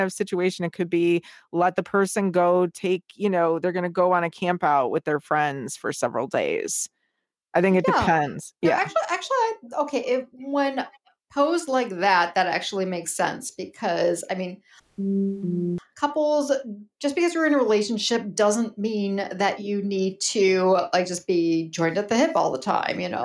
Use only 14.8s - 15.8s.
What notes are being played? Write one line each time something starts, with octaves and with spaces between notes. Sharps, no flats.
G3
F3